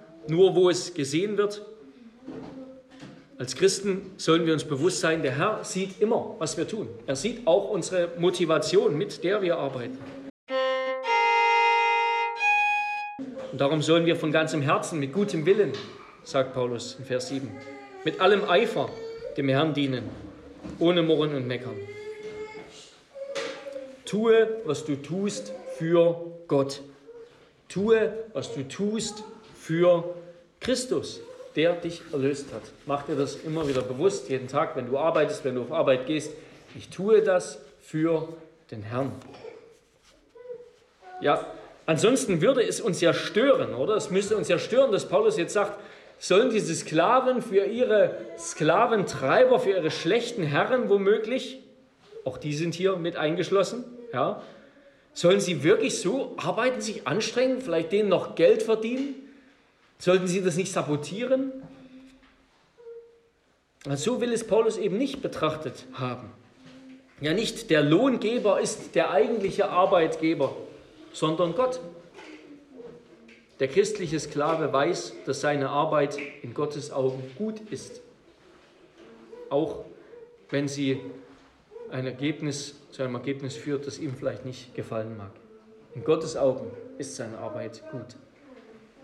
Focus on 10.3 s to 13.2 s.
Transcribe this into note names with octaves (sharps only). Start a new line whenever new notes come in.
C4
G#4 A#4
G#5